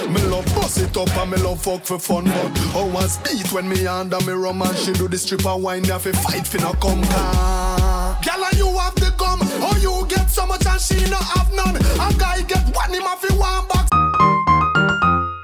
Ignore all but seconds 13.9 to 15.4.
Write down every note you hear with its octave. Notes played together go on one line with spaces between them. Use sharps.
D#2 D#6
D#6
D#3 G3 C6
D#2 C6
D#6
D#3 G3 F6
F6
F2 D#6